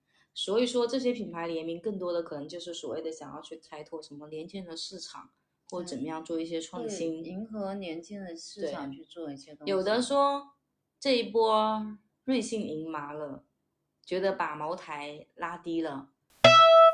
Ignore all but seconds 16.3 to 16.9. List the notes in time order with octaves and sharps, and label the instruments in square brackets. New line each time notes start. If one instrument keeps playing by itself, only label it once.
[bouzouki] E5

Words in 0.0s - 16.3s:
所以说，这些品牌联名更多的可能就是所谓的想要去开拓什么年轻人的市场，或者怎么样做一些创新，迎合年轻人市场去做一些东西。有的说这一波瑞幸赢麻了，觉得把茅台拉低了，